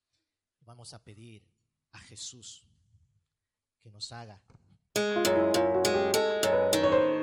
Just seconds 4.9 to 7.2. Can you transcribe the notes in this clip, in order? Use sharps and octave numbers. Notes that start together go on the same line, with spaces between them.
G#3
F4
F#2
E4
F#2 F4
F#4
G#3
G4
G#3 A4
F#2
B4
D#3
C#5
C5